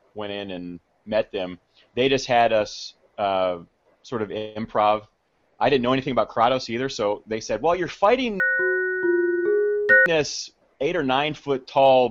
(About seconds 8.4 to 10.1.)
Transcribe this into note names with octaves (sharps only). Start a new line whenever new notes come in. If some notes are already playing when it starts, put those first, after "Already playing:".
Already playing: C5 F#6 A#6
F#4
F4
G#4
C5 F#6 A#6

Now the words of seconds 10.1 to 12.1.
this eight or nine foot tall,